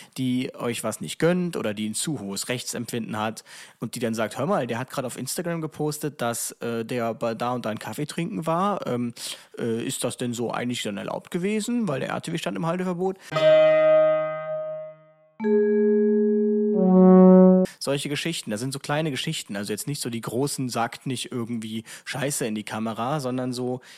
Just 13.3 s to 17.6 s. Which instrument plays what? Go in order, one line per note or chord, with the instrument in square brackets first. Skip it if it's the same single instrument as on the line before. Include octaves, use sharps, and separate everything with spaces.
[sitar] D#3 D#5
[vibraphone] A3 G#4
[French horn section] F#3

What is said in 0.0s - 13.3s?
die euch was nicht gönnt oder die ein zu hohes Rechtsempfinden hat und die dann sagt, hör mal, der hat gerade auf Instagram gepostet, dass äh, der bei da und da einen Kaffee trinken war. Ähm, äh, ist das denn so eigentlich dann erlaubt gewesen, weil der RTW stand im Halteverbot?